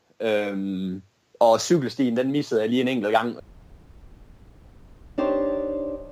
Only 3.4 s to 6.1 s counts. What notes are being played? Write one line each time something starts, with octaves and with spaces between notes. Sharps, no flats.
D4 D#4 G4 C5 C#5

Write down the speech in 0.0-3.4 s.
Øhm, og cykelstien, den missede jeg lige en enkelt gang.